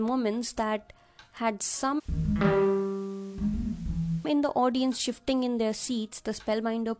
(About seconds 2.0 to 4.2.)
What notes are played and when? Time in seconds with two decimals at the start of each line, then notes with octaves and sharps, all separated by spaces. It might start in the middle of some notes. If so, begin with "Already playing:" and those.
2.08 D#3
2.25 G#3
2.36 E3
2.41 G3
3.38 G#3
3.54 A#3
3.70 E3
3.86 E3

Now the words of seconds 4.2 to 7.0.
in the audience shifting in their seats the spellbinder